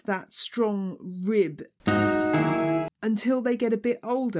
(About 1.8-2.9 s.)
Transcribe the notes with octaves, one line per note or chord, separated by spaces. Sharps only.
G#2 D#4 F#4
D#3 F#3 A#3 E4 G#4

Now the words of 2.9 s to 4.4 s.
until they get a bit older.